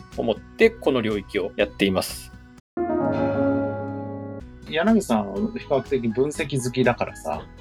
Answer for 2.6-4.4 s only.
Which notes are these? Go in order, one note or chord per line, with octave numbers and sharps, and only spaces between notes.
F4
D#4
A#1 G#2 D#3 C#4
C#4
C#4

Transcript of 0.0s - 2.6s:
思ってこの領域をやっています。